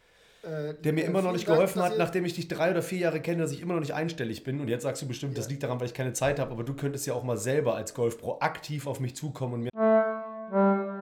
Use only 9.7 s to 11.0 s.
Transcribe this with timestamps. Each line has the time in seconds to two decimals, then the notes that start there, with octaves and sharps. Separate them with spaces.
9.76 A3
10.50 G3